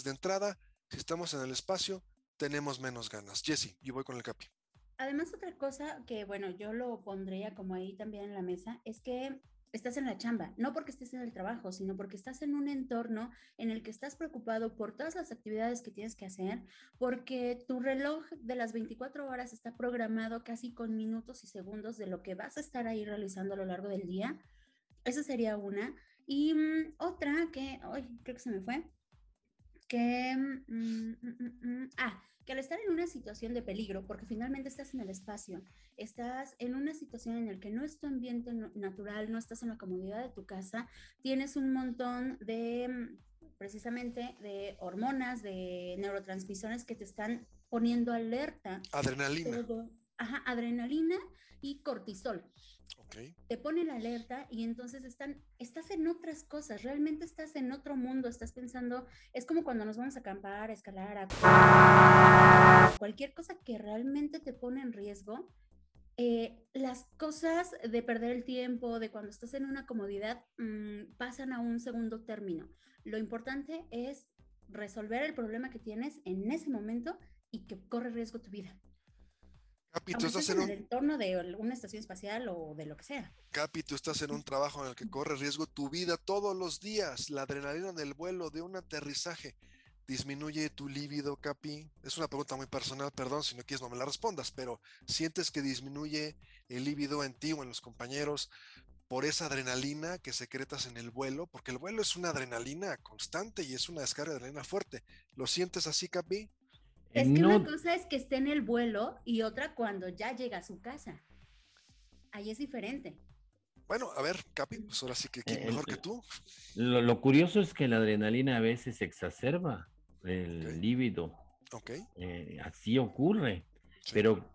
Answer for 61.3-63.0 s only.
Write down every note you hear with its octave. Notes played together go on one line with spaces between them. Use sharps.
A#2 D3 F#3 G#3 F#4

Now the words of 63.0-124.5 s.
cualquier cosa que realmente te pone en riesgo. Eh, las cosas de perder el tiempo, de cuando estás en una comodidad, mm, pasan a un segundo término. Lo importante es resolver el problema que tienes en ese momento y que corre riesgo tu vida. Capi, tú estás en, un... el entorno de una estación espacial o de lo que sea. Capi, tú estás en un trabajo en el que corre riesgo tu vida todos los días. La adrenalina del vuelo, de un aterrizaje, disminuye tu líbido, Capi. Es una pregunta muy personal, perdón, si no quieres no me la respondas, pero ¿sientes que disminuye el líbido en ti o en los compañeros por esa adrenalina que secretas en el vuelo? Porque el vuelo es una adrenalina constante y es una descarga de adrenalina fuerte. ¿Lo sientes así, Capi? Es que una cosa es que esté en el vuelo y otra cuando ya llega a su casa. Ahí es diferente. Bueno, a ver, Capi, pues ahora sí que ¿quién mejor que tú. Lo, curioso es que la adrenalina a veces exacerba el líbido. Ok. Eh, así ocurre. Pero,